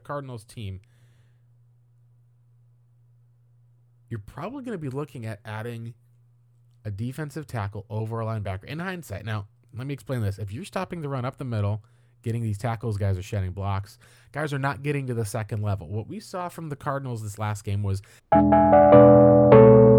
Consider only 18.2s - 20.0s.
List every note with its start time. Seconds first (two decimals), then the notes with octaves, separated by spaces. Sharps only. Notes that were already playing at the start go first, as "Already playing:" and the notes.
18.32 E2 B2 G#3 D4 E5 G#5
18.52 E5 G#5
18.72 D5 F#5
18.92 E2 B2 G#3 D4 B4 D5
19.52 C#2 B2 G#3 B3 A4 C#5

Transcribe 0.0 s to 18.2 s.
Cardinals team, you're probably going to be looking at adding a defensive tackle over a linebacker. In hindsight, now let me explain this. If you're stopping the run up the middle, getting these tackles, guys are shedding blocks. Guys are not getting to the second level. What we saw from the Cardinals this last game was